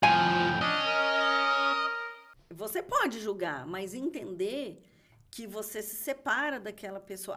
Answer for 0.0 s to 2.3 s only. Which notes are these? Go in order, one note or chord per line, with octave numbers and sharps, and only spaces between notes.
F2 A2 F3 G5 G#5
C#4 D4 D#5
A#4
A#4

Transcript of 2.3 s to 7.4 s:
você pode julgar, mas entender que você se separa daquela pessoa.